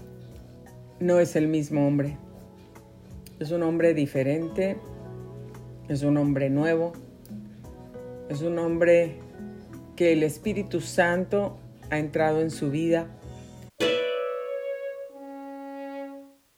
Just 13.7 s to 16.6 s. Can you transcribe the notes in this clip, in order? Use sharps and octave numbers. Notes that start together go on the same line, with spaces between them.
B4 C#5 D5 E5
C#4